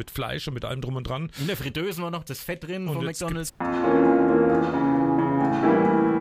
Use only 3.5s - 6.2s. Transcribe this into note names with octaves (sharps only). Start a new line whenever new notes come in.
F2
E3 A#3 C#4 F4
F2
E3 A#3 C#4 F4
E2
C#3 E3
E2
C#3 E3
A2
E3 G3 A#3 E4
A2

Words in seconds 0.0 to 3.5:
mit Fleisch und mit allem drum und dran. In der Fritteuse war noch das Fett drin Und von jetzt McDonalds.